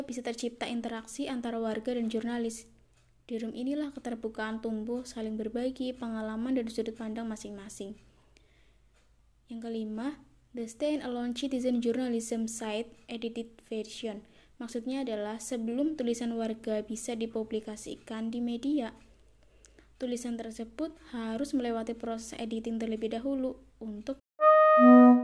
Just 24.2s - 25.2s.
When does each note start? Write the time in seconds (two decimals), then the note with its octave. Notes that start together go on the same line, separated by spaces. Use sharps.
24.42 D#5
24.78 B3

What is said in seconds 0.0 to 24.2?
bisa tercipta interaksi antara warga dan jurnalis. Di room inilah keterbukaan tumbuh, saling berbagi pengalaman dan sudut pandang masing-masing. Yang kelima, The Stand-Alone Citizen Journalism Site Edited Version. Maksudnya adalah sebelum tulisan warga bisa dipublikasikan di media, tulisan tersebut harus melewati proses editing terlebih dahulu untuk